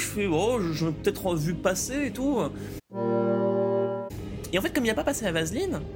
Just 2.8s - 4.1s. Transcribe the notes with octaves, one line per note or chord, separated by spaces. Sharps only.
A#2 G3